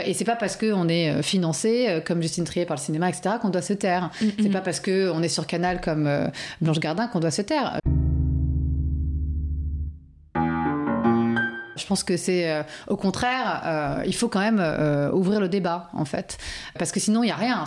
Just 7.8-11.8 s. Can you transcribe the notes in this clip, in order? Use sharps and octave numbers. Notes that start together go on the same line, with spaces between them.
F1 D2 C3 D#3
E2
D3
F#1
A#2
G6